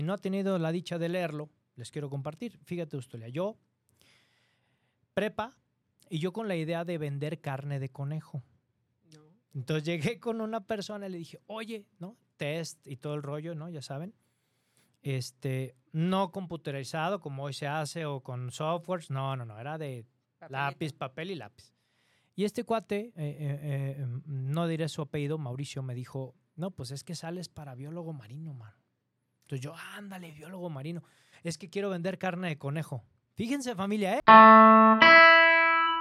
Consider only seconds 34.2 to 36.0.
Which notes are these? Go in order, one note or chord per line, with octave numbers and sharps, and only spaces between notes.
A3
E4